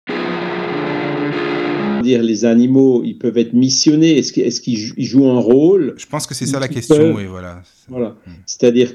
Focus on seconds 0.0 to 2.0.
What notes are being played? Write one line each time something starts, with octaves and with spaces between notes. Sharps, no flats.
B3 F4 G#4
F2
F#3
F2
D3
D4
D3
D3
D3 F4 G#4
D4
D3
G#3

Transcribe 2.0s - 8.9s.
dire, les animaux, ils peuvent être missionnés? Est-ce qu'ils est jouent un rôle? Je pense que c'est ça la question, peuvent- oui, voilà. voilà. Mm. C'est-à-dire